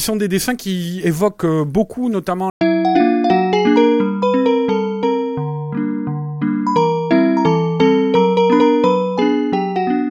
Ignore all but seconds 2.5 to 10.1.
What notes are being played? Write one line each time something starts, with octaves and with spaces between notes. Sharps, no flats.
F#3 E4 E5
F#5
A#3 D4 F4 F5
F5
F#3 F#4 F#5
G#4 G#5
A#3 D4
A#4 A#5
G3
B4 B5
C4
A#4 A#5
G3 A4 A5
C4 A#4 A#5
D3
G3 A#3 D4
D3
G3 A#3 D4
B5
E3 A#4 A#5
G3 C4 E4 E5
A#5
E3 A4 A5
G3 C4 A4 A5
F#3 A#4 A#5
A#4 A#5
B3 D4 B5
A#4 A#5
F#3 B4 B5
B3 D4 G#4 G#5
F#3 G4 G5
F#4 F#5
B3 D4